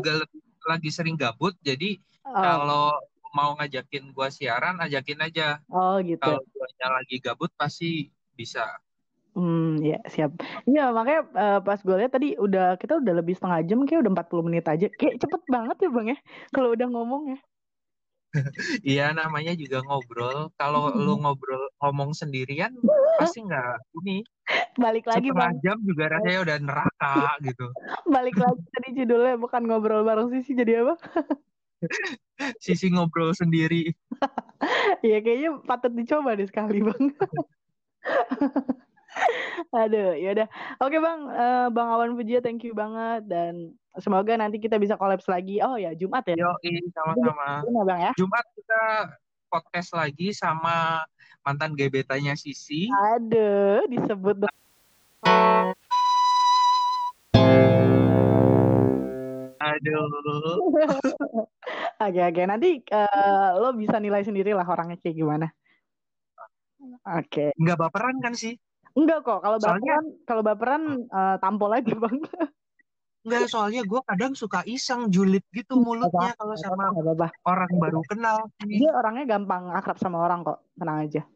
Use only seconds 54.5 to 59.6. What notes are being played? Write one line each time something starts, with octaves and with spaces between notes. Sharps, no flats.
F#3 A3 B4
B5
C2 A2 C3 F3 G#5 C6